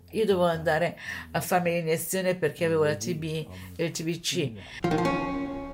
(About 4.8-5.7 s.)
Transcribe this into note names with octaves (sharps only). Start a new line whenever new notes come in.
F3
D#3
F3
C#4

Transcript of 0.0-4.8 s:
io dovevo andare a farmi l'iniezione perché avevo la TB e il TBC